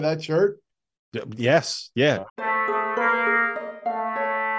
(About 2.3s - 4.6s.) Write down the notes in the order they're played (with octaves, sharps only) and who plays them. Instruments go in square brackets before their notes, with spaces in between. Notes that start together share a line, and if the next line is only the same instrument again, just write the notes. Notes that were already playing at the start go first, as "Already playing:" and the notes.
[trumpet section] A3 [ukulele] C5
[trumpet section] A3 [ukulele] G#4
[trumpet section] A#3 [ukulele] B4
[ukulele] G#4
D#5
[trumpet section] A3 [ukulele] F5
[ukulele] C#5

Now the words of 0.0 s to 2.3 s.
that shirt? Yes, yeah, right.